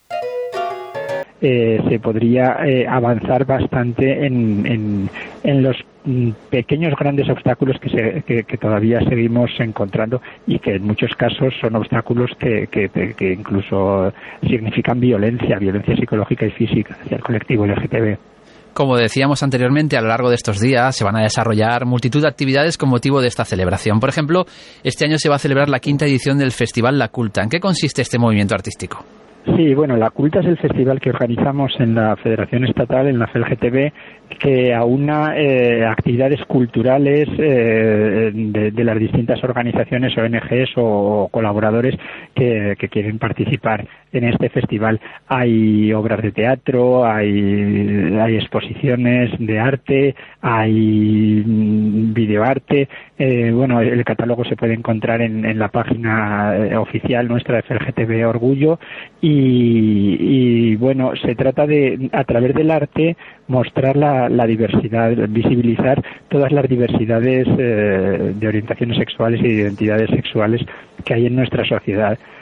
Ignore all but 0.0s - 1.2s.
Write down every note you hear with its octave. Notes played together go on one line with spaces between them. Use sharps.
D#5 F5
B4
A3 F#4 G4 F5
G#4
D#3 C#4 A4
D#3 B3 C#4 G4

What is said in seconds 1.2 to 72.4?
eh, se podría eh, avanzar bastante en, en, los mm, pequeños grandes obstáculos que, se, que, todavía seguimos encontrando y que en muchos casos son obstáculos que, que incluso significan violencia, violencia psicológica y física hacia el colectivo LGTB. Como decíamos anteriormente, a lo largo de estos días se van a desarrollar multitud de actividades con motivo de esta celebración. Por ejemplo, este año se va a celebrar la quinta edición del Festival La Culta. ¿En qué consiste este movimiento artístico? Sí, bueno, La Culta es el festival que organizamos en la Federación Estatal, en la FELGTB, que aúna eh, actividades culturales eh, de, las distintas organizaciones, ONGs o, colaboradores que, quieren participar en este festival. Hay obras de teatro, hay, hay exposiciones de arte, hay mm, videoarte. Eh, bueno, el catálogo se puede encontrar en, en la página eh, oficial nuestra de FELGTB Orgullo y y, bueno, se trata de, a través del arte, mostrar la, diversidad, visibilizar todas las diversidades eh, de orientaciones sexuales y de identidades sexuales que hay en nuestra sociedad.